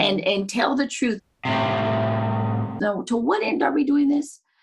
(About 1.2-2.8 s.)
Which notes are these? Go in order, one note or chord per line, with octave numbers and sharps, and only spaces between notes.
A2 C3